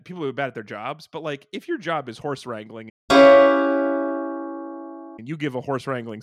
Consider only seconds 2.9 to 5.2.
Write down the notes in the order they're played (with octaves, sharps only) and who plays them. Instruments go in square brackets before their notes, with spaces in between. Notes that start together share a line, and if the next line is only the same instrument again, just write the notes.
[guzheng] C#4 E4 G4 B4 F5 F#5